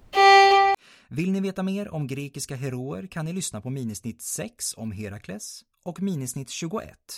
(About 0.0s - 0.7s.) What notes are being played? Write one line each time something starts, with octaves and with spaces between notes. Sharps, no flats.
G4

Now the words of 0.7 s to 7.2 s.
Vill ni veta mer om grekiska heroer kan ni lyssna på minisnitt 6 om Herakles och minisnitt 21